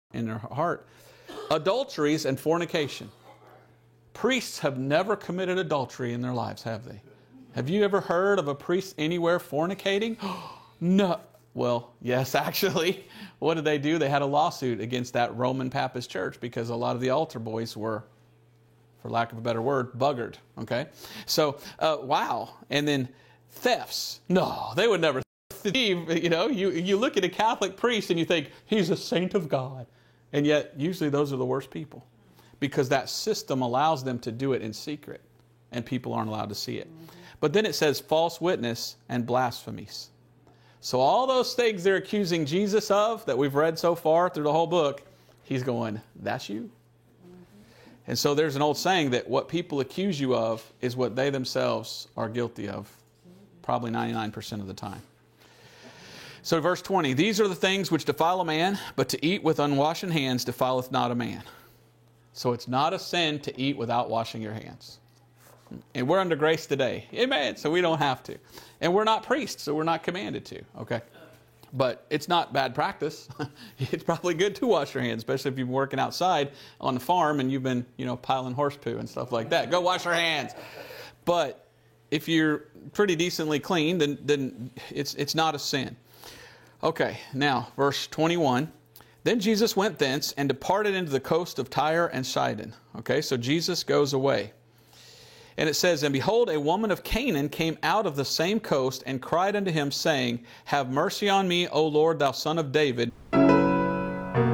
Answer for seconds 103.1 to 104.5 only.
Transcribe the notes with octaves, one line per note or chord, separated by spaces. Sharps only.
C#3 F#3 C#4 E4 E5
B4
B2 A#3